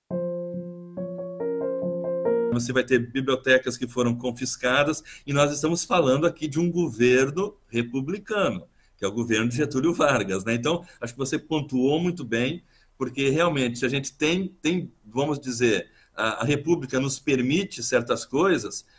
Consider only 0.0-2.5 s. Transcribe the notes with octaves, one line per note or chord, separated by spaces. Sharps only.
F3 C5
F3
F3 C#5
C#5
C#4 A#4
C5
F3 C5
C5
A#3 A#4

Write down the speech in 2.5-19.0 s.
Você vai ter bibliotecas que foram confiscadas, e nós estamos falando aqui de um governo republicano, que é o governo de Getúlio Vargas. Né? Então, acho que você pontuou muito bem, porque realmente a gente tem, tem vamos dizer, a, a República nos permite certas coisas,